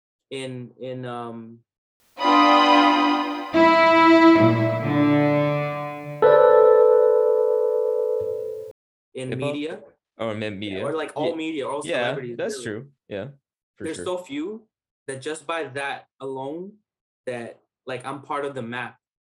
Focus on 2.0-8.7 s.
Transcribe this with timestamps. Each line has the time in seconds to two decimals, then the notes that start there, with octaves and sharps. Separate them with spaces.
2.20 B3 D4 F4 G5 B5 D#6
3.55 E4
4.38 A#2
4.83 D3
6.22 A4 B4 C5 D5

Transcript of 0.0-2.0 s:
in in um